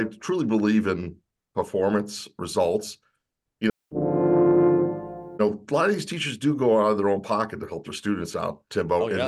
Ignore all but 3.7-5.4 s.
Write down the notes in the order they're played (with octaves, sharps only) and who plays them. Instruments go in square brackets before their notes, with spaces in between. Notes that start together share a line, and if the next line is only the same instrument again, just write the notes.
[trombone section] G#1 D3 F3 F4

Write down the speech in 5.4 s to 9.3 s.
know, a lot of these teachers do go out of their own pocket to help their students out, Timbo. Oh, yeah.